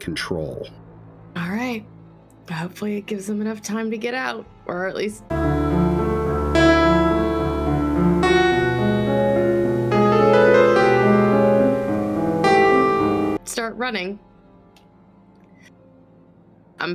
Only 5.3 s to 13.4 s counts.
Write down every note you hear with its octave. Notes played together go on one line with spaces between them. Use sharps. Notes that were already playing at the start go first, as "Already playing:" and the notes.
Already playing: D2 A3 E4
D3
F3
A3
D2
D3 E4
F3
A3
D2
D3
F3
F4 F#4
B2
G#3
C#4
F4
B2
G#3 G#4
A4
C#4
B4
F4
C5
B2 G4
G#3
C#4
C4
G#2
E3
A3 G4
C4
G#2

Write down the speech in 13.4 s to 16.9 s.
start running. I'm